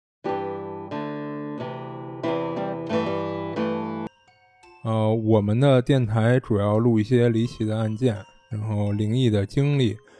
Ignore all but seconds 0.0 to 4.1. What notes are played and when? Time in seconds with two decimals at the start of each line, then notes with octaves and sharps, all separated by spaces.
0.24 G2 E3 D4 G4
0.91 D2 D3 A3
1.58 D2 C3 E3
2.23 E2 C3 E3 C4 E4
2.56 G3 C4
2.89 G2 E3 A3
3.06 G3
3.56 G2 E3 A3